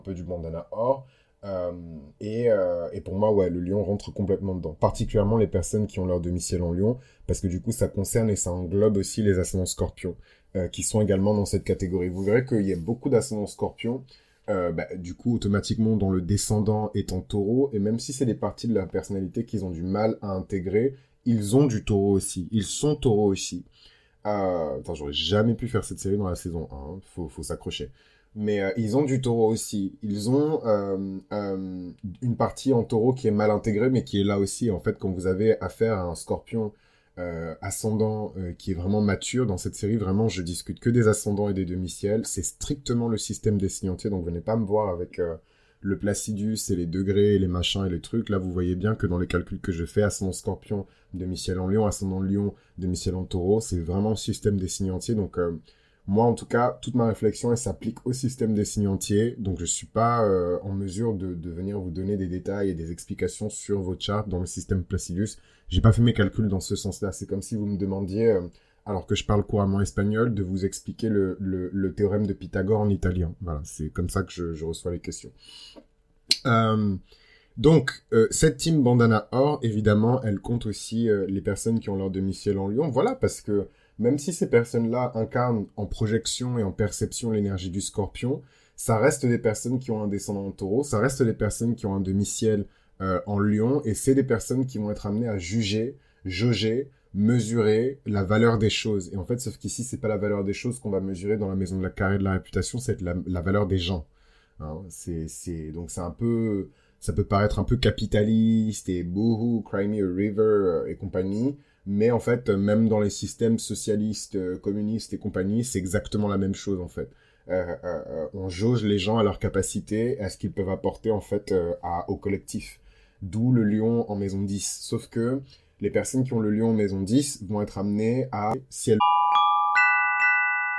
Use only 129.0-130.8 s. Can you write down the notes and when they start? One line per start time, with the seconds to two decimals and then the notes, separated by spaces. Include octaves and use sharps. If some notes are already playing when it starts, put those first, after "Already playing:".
Already playing: G#5 B5 D6
129.32 G#5 B5 D6
129.75 F#6 B6 E7
130.20 F#6 B6 E7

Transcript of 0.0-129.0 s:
peu du Bandana Or. Et, euh, et pour moi, ouais, le lion rentre complètement dedans. Particulièrement les personnes qui ont leur demi-ciel en lion, parce que du coup, ça concerne et ça englobe aussi les ascendants scorpions, euh, qui sont également dans cette catégorie. Vous verrez qu'il y a beaucoup d'ascendants scorpions, euh, bah, du coup, automatiquement, dont le descendant est en taureau, et même si c'est des parties de leur personnalité qu'ils ont du mal à intégrer, ils ont du taureau aussi. Ils sont taureaux aussi. Euh, attends, j'aurais jamais pu faire cette série dans la saison 1, hein. faut, s'accrocher mais euh, ils ont du taureau aussi. Ils ont une partie en taureau qui est mal intégrée, mais qui est là aussi. En fait, quand vous avez affaire à un scorpion euh, ascendant euh, qui est vraiment mature dans cette série, vraiment, je discute que des ascendants et des demi-ciels. C'est strictement le système des signes entiers, donc venez pas me voir avec le placidus et les degrés et les machins et les trucs. Là, vous voyez bien que dans les calculs que je fais, ascendant scorpion, demi-ciel en lion, ascendant lion, demi-ciel en taureau, c'est vraiment le système des signes entiers. Donc, moi, en tout cas, toute ma réflexion, elle s'applique au système des signes entiers. Donc, je suis pas euh, en mesure de, de, venir vous donner des détails et des explications sur vos charts dans le système Placidus. J'ai pas fait mes calculs dans ce sens-là. C'est comme si vous me demandiez, euh, alors que je parle couramment espagnol, de vous expliquer le, théorème de Pythagore en italien. Voilà, c'est comme ça que je, reçois les questions. Euh, donc, euh, cette team Bandana Or, évidemment, elle compte aussi les personnes qui ont leur demi-ciel en Lyon. Voilà, parce que même si ces personnes-là incarnent en projection et en perception l'énergie du scorpion, ça reste des personnes qui ont un descendant en taureau, ça reste des personnes qui ont un demi-ciel euh, en lion, et c'est des personnes qui vont être amenées à juger, jauger, mesurer la valeur des choses. Et en fait, sauf qu'ici, c'est pas la valeur des choses qu'on va mesurer dans la maison de la carré de la réputation, c'est la, valeur des gens. Hein, c'est, c'est, donc c'est un peu, ça peut paraître un peu capitaliste et boohoo, cry me a river euh, et compagnie. Mais en fait, même dans les systèmes socialistes, euh, communistes et compagnie, c'est exactement la même chose en fait. Euh, euh, euh, on jauge les gens à leur capacité, à ce qu'ils peuvent apporter en fait au collectif. D'où le lion en maison 10. Sauf que les personnes qui ont le lion en maison 10 vont être amenées à, si elles